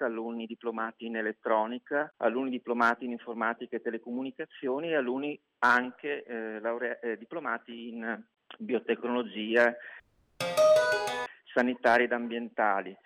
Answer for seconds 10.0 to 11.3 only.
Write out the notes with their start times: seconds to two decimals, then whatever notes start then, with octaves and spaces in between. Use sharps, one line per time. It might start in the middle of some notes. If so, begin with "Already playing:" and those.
10.40 F3
10.57 D#5
10.76 B4
10.92 G#4
11.07 B3